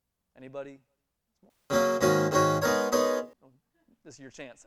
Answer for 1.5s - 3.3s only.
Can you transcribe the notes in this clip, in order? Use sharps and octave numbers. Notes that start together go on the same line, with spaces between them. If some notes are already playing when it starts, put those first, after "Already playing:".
C#3 F#3 A#3 C#4
G#2 D#3 A#3 C#4 F#4
G#2 D#3 A#3 C#4 F#4
G#3 B3 D#4 A#4 C#5
G#3 B3 D#4 A#4 C#5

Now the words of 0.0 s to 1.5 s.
Anybody?